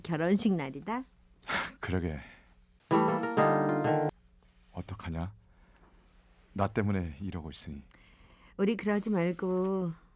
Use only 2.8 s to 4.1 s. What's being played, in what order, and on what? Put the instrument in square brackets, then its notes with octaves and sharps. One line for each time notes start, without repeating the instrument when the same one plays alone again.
[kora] E3 G3 A3
A#3 A4
A#4
D3 G3 D#4 F4
F4
D3 D#3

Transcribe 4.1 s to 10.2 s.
어떡하냐? 나 때문에 이러고 있으니. 우리 그러지 말고